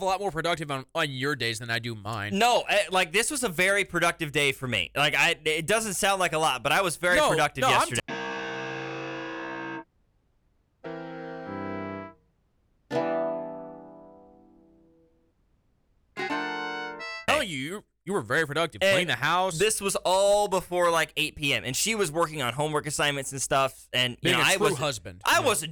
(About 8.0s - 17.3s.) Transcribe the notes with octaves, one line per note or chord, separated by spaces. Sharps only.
E4 A#4
E3 C4 A#4 E5
G2 E4
E3 G3 B3 D4
G#3 F#4 G#4 G5
F3 A3 D4 A#4 F#5 A5 C6 G6
E5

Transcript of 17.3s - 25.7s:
I'm telling you, you, were very productive. And Cleaning the house. This was all before like 8 p.m. and she was working on homework assignments and stuff. And you Being know, I was husband. I Yeah. wasn't